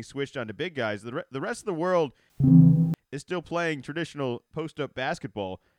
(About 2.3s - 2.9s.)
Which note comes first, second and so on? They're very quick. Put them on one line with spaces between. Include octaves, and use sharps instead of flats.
C#3 C4 E3